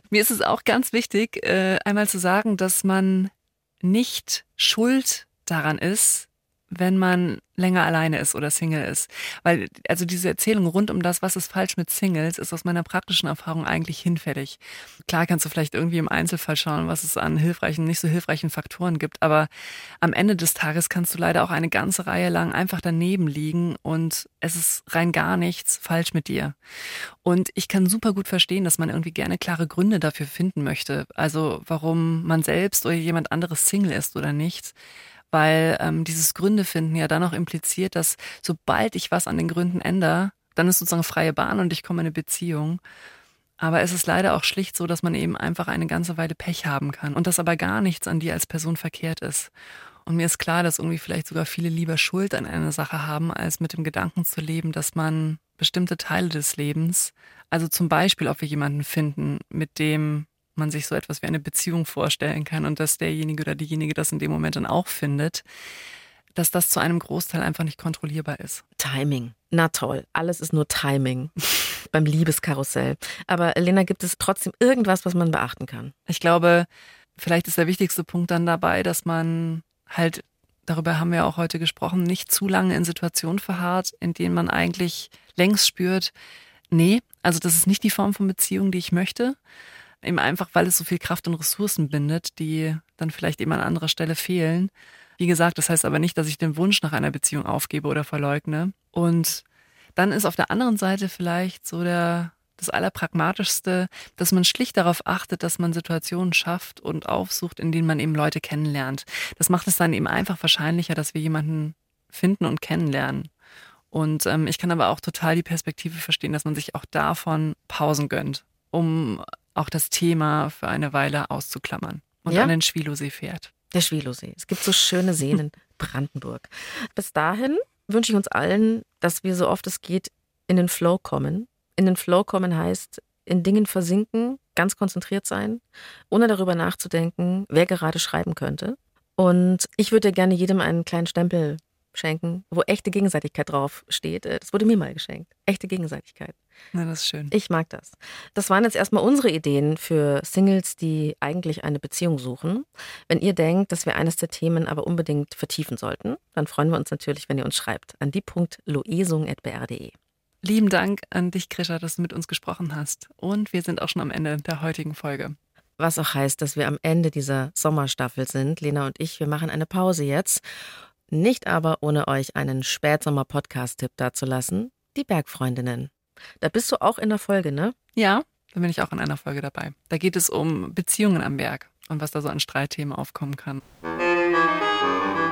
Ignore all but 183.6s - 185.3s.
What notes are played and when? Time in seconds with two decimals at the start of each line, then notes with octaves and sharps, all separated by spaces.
183.83 E2
183.97 F3
184.15 F3
184.32 E3
184.47 D#4
184.60 G#4
184.82 F#2
184.99 G2
185.14 E3